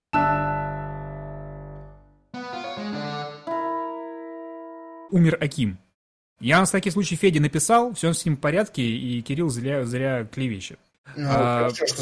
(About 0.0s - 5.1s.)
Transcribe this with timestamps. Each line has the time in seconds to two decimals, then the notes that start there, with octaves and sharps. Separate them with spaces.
0.13 G1 D4 E5 A5 E6 F#6
2.34 B3
2.53 F4
2.64 C#5
2.77 G#3
2.93 D3 D4
3.47 E4 A#4